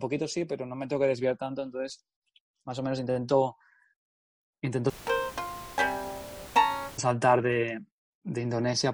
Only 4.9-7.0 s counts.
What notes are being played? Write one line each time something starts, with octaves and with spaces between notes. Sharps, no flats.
A#4 C5
F4
C3 G3 G4 G#5
C#4 A5 A#5